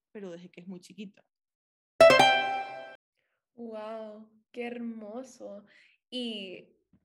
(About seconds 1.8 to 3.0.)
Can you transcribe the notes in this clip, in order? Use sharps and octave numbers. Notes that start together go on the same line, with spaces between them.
E5
C5
G5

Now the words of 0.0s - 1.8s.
pero desde que es muy chiquito.